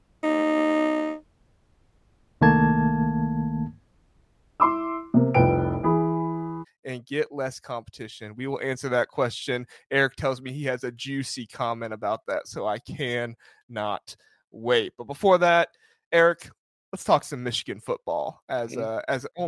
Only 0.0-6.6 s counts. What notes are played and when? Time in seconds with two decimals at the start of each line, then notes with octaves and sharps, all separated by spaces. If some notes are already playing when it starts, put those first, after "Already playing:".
0.23 D#4
2.41 C2 D#3 A3 A#3 A5 G#6
4.60 E4 C6 D6 E6
5.14 C3 A#3
5.34 F1 C2 F4 B4 G5 D7
5.83 E3 G#4 B5